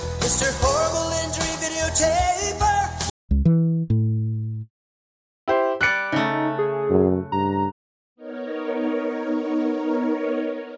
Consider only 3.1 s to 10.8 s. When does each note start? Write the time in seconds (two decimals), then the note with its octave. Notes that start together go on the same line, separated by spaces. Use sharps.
3.31 C#2
3.45 E3
3.90 A2
5.48 E4 G4 C5
5.81 G3 D5 F#6 C#7
6.12 C#3 A3 D#4
6.59 G#4
6.90 F#2
7.32 G2 A#5
8.16 B3 D#4 A#4 C#5